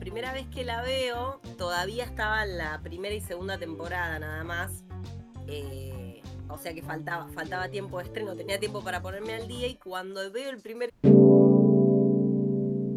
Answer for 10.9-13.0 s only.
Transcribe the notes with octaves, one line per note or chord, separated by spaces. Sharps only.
C#3 G3 A3 B3